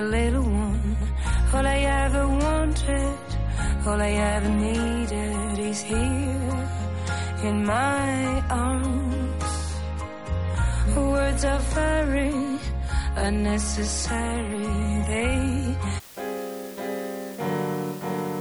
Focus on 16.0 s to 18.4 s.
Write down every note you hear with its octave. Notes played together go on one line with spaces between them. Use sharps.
G3 C4 F4 G#4
G3 C4 F4 G#4
G2 D3 F#3 A#3
G2 D3 F#3 A#3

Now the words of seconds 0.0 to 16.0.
little one, all I ever wanted, all I ever needed is here in my arms. Words are very unnecessary, they